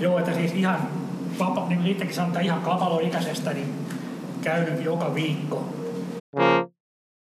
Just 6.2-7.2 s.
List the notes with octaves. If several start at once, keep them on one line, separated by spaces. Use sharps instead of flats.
C#3 F3 A#3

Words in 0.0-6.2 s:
Joo, että siis ihan, niin itsekin sanotaan, ihan kapaloikäisestä niin käynyt joka viikko.